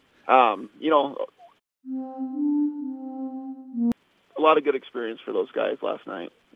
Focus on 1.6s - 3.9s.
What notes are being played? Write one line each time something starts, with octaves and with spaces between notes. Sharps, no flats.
C4
D4
C4
A#3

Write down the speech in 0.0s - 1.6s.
um, you know